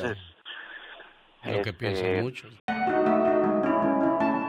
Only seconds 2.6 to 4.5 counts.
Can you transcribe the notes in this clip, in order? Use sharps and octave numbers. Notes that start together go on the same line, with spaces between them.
A3 F#5
D#4 F#4
A3 E5
D#4 F#4
G#3
C#4 E4
G#3
C#4 E4
A3 A5